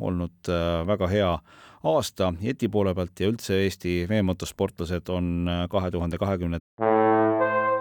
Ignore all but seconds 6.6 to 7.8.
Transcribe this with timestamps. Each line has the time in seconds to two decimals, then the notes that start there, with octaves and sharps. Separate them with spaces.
6.81 A2
7.39 C5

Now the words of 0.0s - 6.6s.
olnud väga hea aasta jeti poole pealt ja üldse Eesti veemotosportlased on äh, kahe tuhande kahekümne